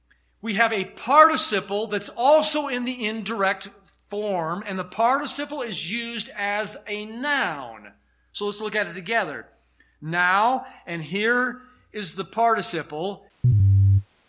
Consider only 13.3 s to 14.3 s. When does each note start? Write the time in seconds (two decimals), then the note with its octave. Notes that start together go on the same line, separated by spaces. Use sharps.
13.44 B2
13.52 G#2
13.60 G2